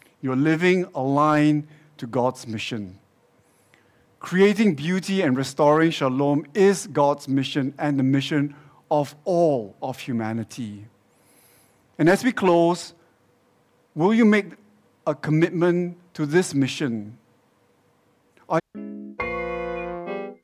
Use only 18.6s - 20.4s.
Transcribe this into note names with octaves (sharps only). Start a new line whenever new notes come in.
G#3 C#4 E4
A#1 F3 A#3 B4 C#6 A#6 C7
G3 B3 G#4 B4